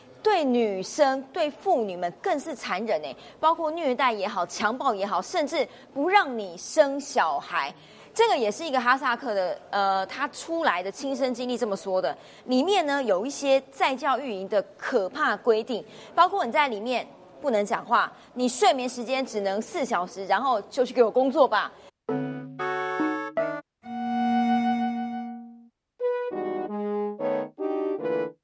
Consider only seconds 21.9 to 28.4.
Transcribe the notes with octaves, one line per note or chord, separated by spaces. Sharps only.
D2 D3 E3 G#3 B3 C4 A4
F#4 A4 C#5 D#6
D#4
D#3 D4 E5
A#3 F#5
B4
E2 G3 G#3 D#4 F#4
G#3
D#3 A3 B3 C#5
D4 D#4 F#4 G4
D3 E3 A3 A#3 F4 B4